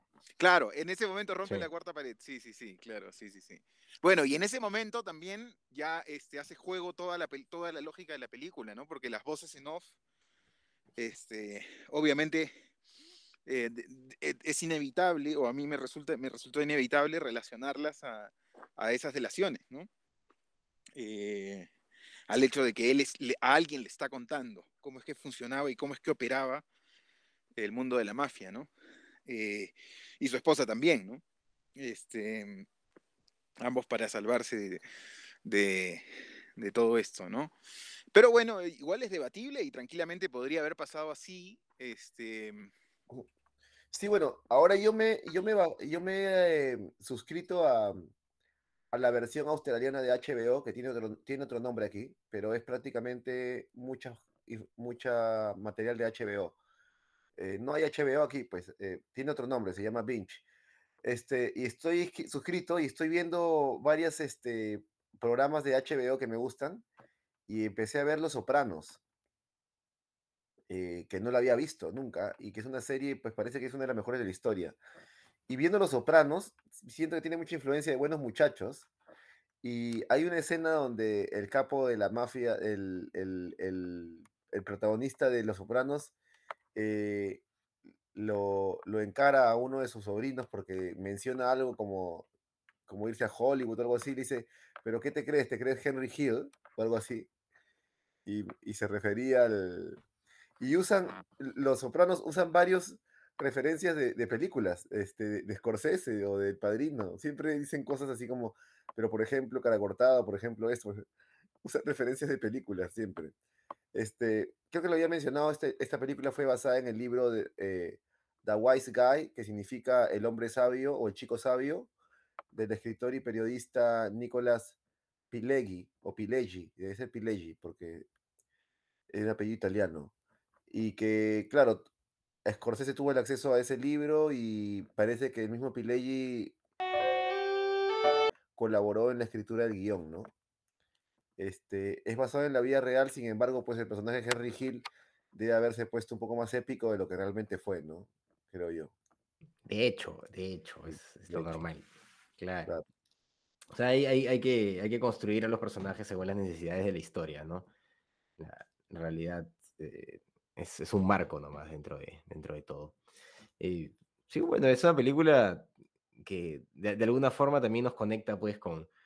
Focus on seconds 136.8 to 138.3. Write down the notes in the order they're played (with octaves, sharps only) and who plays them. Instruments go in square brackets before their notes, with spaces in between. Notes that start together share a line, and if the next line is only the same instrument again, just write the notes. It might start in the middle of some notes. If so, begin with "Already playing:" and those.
Already playing: [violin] F#4
[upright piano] D5
C5
[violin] G4
A4
[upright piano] D5 F#5